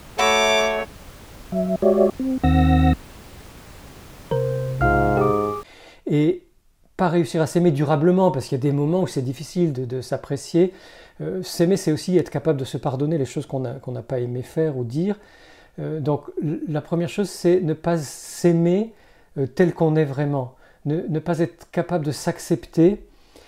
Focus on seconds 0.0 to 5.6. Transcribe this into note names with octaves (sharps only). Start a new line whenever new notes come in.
A3 F#4 C#5 E5 B5 D6
F#3 E5
G#3 F#4 G4 C#5 D5 E5
C4
D#2 D#3 C4 F#5 E6 A#6
C3 A#4 C5
B1 G#2 F4 F5 F6
G4 G#4 D6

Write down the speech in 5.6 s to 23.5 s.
Et pas réussir à s'aimer durablement, parce qu'il y a des moments où c'est difficile de, s'apprécier. Euh, s'aimer, c'est aussi être capable de se pardonner les choses qu'on n'a pas aimé faire ou dire. Euh, donc la première chose, c'est ne pas s'aimer tel qu'on est vraiment, ne, pas être capable de s'accepter